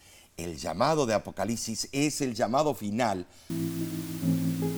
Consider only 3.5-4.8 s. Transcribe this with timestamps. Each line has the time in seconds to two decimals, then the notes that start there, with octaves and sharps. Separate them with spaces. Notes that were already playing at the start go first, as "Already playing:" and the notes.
Already playing: G#2 E3 A3 C4 E4
3.81 D#4
4.22 G#2 E3 A3 C4 C#4
4.62 G#4